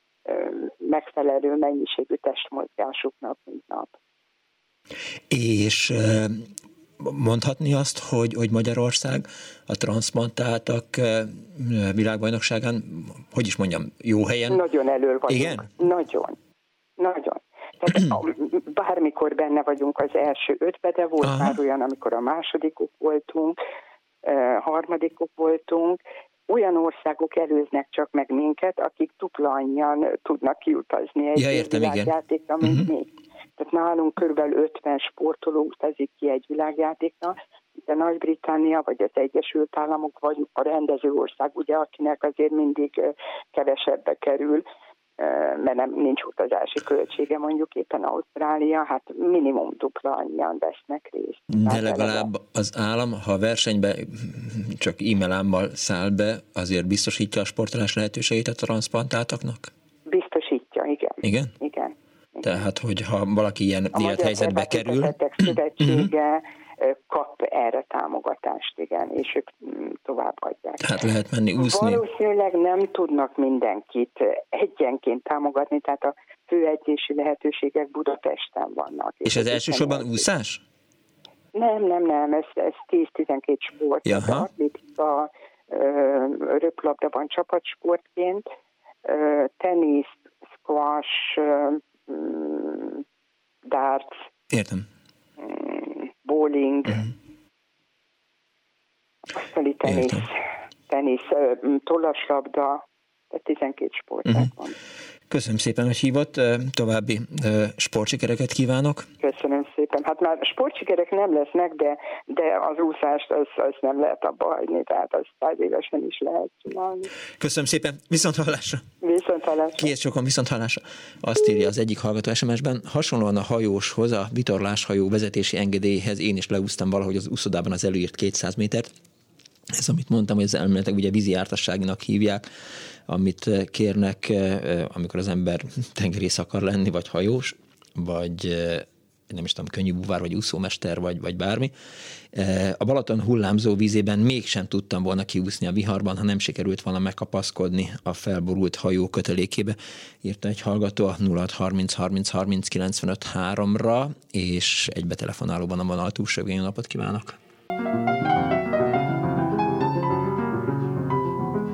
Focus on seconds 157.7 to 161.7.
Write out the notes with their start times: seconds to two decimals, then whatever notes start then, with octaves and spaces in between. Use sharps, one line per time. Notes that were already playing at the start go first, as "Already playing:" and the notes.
Already playing: F#3 F5
157.79 A#3
157.86 E5
157.93 A#2
158.07 C3 F5
158.22 D#3 G5
158.29 F#5
158.36 F2
158.51 F#3 E5
158.66 A#3
158.73 D#5
158.80 B2
158.93 C#3 F5
159.09 E3
159.23 F2
159.37 E3 G5
159.52 G#3
159.59 G#5
159.66 C3
159.80 C#3 A5
159.95 F3
160.03 B5
160.10 F#2
160.24 G3
160.38 A#3
160.53 A#2
160.68 C#3
160.82 F#3
160.96 F2
161.10 C3 B5
161.25 F3
161.39 E2
161.54 G#3